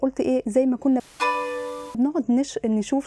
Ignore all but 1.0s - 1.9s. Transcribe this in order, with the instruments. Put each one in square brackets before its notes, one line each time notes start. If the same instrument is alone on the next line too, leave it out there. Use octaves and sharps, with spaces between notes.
[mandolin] D4 B4 D5